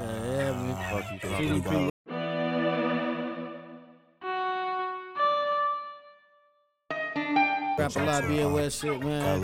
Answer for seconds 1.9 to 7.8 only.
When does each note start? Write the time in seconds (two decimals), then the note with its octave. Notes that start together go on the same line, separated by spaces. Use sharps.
2.10 E3 B3 D5
4.23 F#4
5.17 D5
6.90 D#5
7.16 D4
7.36 G5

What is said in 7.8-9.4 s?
rap a lot, being West shit, man.